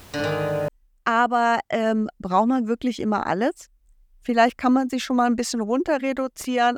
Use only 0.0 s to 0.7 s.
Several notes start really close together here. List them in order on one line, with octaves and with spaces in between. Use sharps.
D3 G#2 D#3